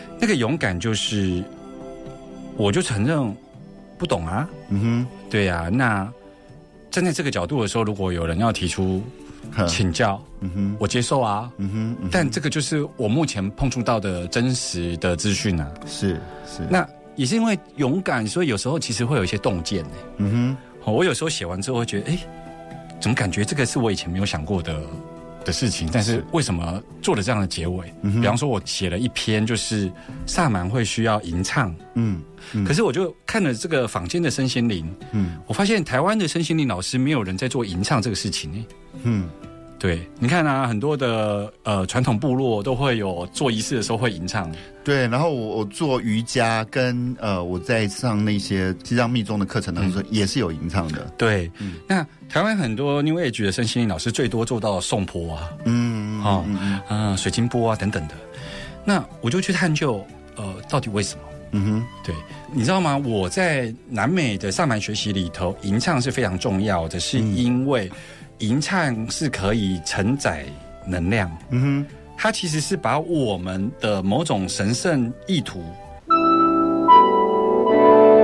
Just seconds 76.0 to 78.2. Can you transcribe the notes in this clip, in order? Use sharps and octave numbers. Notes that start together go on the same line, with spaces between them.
B2 G3 C#4 E4 E6
A2 G3 B3 F#4 A4 B5
B2 A3 D4 A4 B5